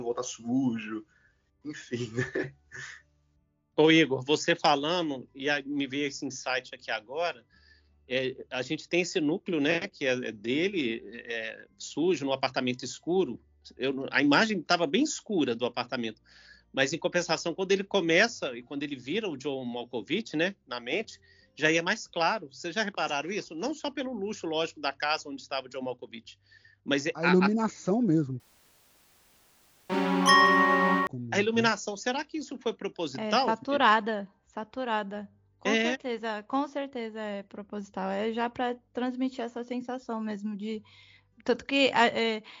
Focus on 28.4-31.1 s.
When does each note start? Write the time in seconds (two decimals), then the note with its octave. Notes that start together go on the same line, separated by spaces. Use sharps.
29.90 F#3 G3 C#4
30.26 C6 C#6 A#6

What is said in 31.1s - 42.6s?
Como... A iluminação, será que isso foi proposital? É, saturada, saturada. Com É. certeza, com certeza é proposital. É já para transmitir essa sensação mesmo de. Tanto que é,